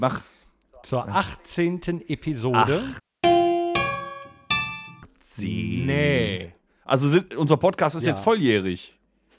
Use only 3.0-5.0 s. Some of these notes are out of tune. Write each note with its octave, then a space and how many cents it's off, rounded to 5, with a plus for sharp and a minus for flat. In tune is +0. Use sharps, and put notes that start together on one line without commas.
F4 -20 G5 -10
C#5 +0 G5 +30 C#6 +35
A5 +0 D6 +0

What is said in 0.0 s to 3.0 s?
mach. Zur 18. Episode.